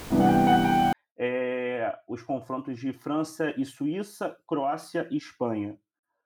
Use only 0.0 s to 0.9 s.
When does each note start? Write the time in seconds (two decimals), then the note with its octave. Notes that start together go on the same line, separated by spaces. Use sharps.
0.10 C3 E3 G3 B3 D4
0.20 F#5
0.29 G5
0.47 F#5
0.64 G5